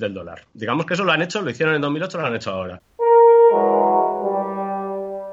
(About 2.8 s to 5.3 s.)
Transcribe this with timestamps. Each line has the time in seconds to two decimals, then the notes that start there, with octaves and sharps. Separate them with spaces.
3.01 A#4
3.51 E3 F#3 G#3
4.23 G3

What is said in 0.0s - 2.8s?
del dólar. Digamos que eso lo han hecho, lo hicieron en 2008, lo han hecho ahora.